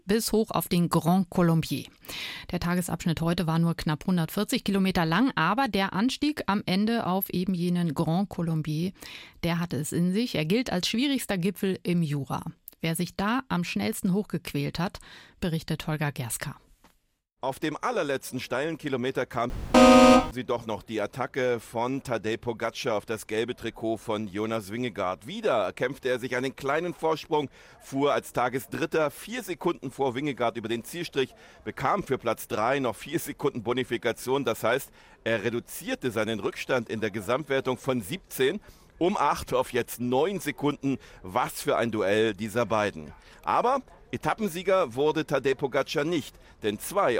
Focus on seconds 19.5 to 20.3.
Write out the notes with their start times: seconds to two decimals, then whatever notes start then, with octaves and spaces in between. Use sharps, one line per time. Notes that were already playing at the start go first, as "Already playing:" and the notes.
19.74 B3 C4 D#4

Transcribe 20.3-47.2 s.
sie doch noch die Attacke von Tadej Pogacar auf das gelbe Trikot von Jonas Wingegaard. Wieder kämpfte er sich einen kleinen Vorsprung, fuhr als Tagesdritter vier Sekunden vor Wingegaard über den Zielstrich, bekam für Platz drei noch vier Sekunden Bonifikation. Das heißt, er reduzierte seinen Rückstand in der Gesamtwertung von 17 um 8 auf jetzt 9 Sekunden. Was für ein Duell dieser beiden. Aber Etappensieger wurde Tadej Pogacar nicht, denn zwei